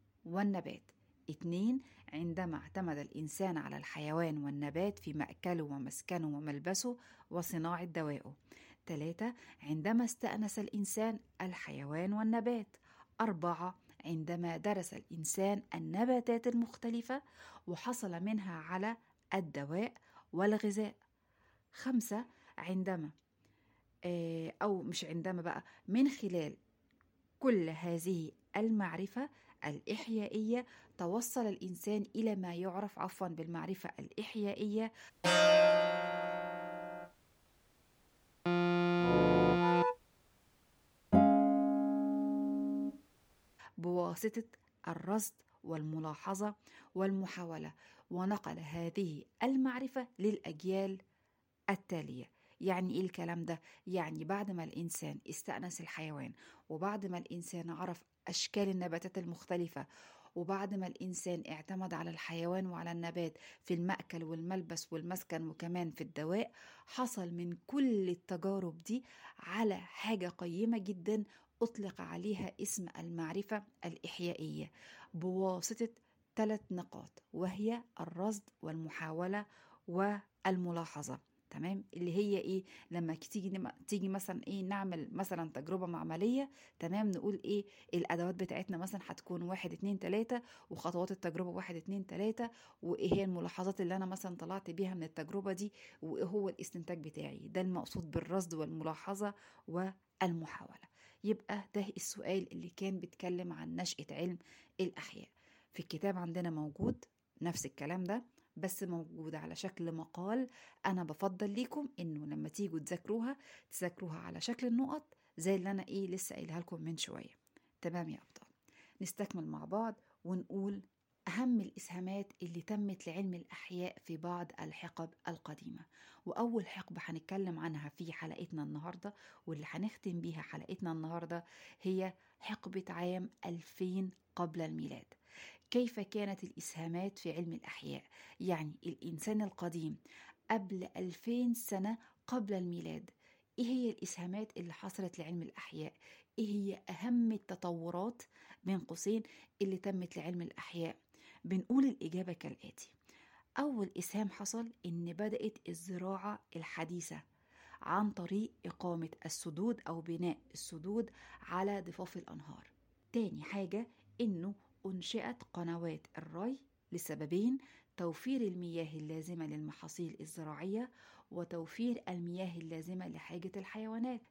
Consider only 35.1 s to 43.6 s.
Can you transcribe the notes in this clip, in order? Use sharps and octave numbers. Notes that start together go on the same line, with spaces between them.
F3 F#3 D#4
F3
D2 B2 B3
B4 A5
G#3 C#4 F5